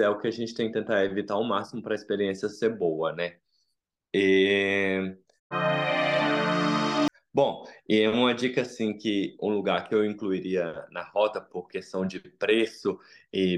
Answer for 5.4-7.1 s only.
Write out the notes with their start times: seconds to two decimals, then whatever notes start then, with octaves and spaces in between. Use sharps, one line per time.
5.51 D3 F3 C4 D#5
5.85 D5
6.18 D3 F3 A3 D4 D#5
6.51 D#5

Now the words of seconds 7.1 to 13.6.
Bom, e uma dica assim que um lugar que eu incluiria na rota por questão de preço e